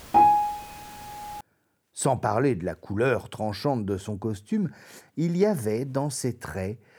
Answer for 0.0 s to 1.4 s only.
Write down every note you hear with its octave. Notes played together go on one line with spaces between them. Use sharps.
G#5